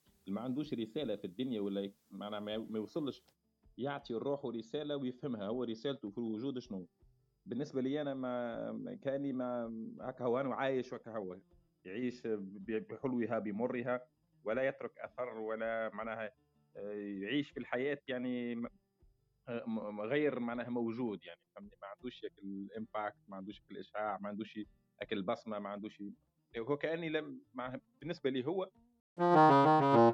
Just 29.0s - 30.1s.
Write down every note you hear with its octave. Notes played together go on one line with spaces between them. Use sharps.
F3
D#3
C#3
D#3
C#3
A#2